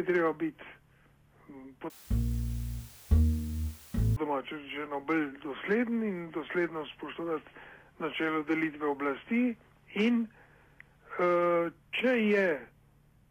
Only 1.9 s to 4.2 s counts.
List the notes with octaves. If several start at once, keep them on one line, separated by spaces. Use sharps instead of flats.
A#1
D#2
A1 B3